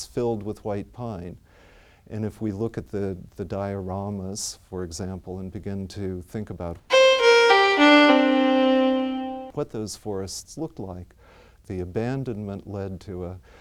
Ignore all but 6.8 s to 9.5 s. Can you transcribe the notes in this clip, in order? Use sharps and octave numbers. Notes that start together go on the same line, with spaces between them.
C5
A#4
G4
D4
C4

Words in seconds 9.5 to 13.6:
what those forests looked like, the abandonment led to a